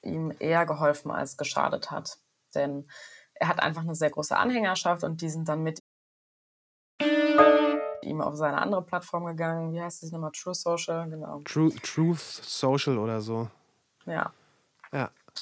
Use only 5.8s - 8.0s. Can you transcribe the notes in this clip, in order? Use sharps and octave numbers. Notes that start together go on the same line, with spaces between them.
D4 D#4
A4 D5 D#5 F5 D#6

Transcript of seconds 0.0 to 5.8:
ihm eher geholfen als geschadet hat. Denn er hat einfach eine sehr große Anhängerschaft und die sind dann mit